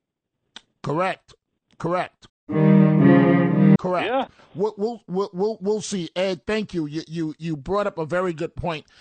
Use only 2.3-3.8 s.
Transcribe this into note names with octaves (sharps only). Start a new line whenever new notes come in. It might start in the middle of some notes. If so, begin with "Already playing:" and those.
D#3 G3
C#3 F3
D#3 G3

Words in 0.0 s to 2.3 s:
Correct. Correct.